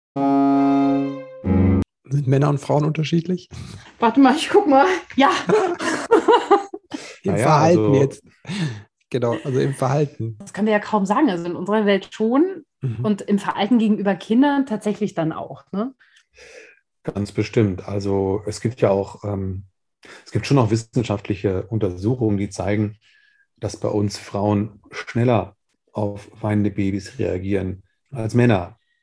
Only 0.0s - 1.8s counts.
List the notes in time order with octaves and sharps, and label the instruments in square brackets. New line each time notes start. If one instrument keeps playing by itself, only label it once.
[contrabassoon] C#3
[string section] C5
[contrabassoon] C#2 [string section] F#2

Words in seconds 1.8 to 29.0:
Sind Männer und Frauen unterschiedlich? Warte mal, ich guck mal. Ja, Im Naja, Verhalten also- jetzt. Genau, also im Verhalten. das können wir ja kaum sagen. Also in unserer Welt schon Mhm. und im Verhalten gegenüber Kindern tatsächlich dann auch. Ne? Ganz bestimmt. Also es gibt ja auch, ähm, es gibt schon auch wissenschaftliche Untersuchungen, die zeigen, dass bei uns Frauen schneller auf weinende Babys reagieren als Männer.